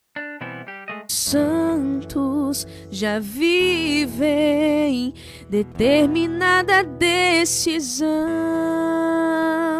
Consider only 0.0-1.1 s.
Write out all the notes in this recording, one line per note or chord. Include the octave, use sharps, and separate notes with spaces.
D4
B2 E3 G3 B3 C4 E4
G3 G4
G#3 A3 D#5